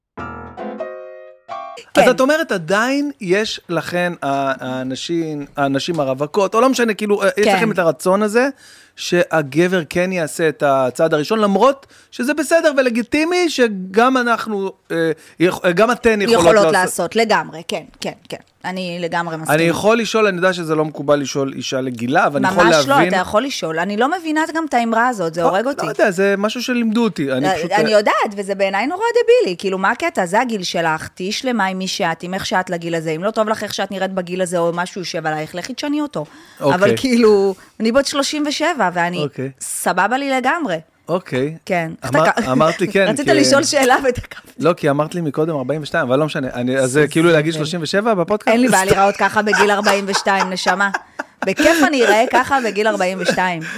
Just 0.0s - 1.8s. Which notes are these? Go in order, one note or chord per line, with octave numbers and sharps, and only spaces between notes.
E1 A#3 D6 E6 F6
G#3 A3 C4 F4 B4 F#5
F#4 C5 D#5
E5 F5 G5 C#6 D6